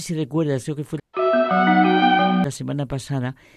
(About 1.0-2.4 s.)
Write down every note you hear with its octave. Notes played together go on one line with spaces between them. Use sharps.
F#4 E5
B3
F#3 F#5
D#4
F#4 G5
B3
F#3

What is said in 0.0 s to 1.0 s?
si recuerdas, creo que fue